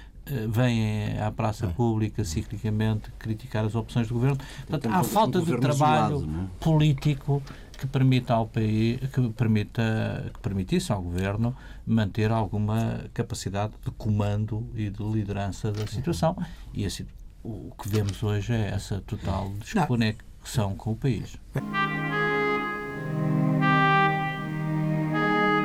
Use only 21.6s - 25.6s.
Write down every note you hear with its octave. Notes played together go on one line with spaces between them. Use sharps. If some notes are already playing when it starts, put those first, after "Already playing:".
Already playing: D#3 G#3 C#4 F4
G4
G#4
C3 D#3 G3 C4
G4
D#3 G3 A#3 D#4
G#4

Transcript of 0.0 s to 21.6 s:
eh, vêm à praça pública ciclicamente criticar as opções do governo. Portanto, há falta de trabalho é? político que permita ao país, que permita, que permitisse ao governo manter alguma capacidade de comando e de liderança da situação. E assim, o que vemos hoje é essa total desconexão com o país.